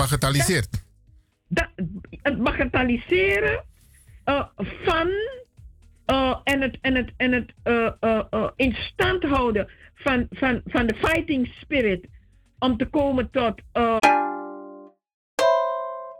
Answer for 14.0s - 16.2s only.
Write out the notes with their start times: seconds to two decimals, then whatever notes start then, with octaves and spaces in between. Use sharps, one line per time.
14.03 G3 D4 F4 G#5
15.39 C5 C#5 E5 B5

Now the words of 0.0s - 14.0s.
bagatelliseert. Dat, het bagatelliseren uh, van uh, en het, en het, en het uh, in stand houden van, van, van de fighting spirit om te komen tot,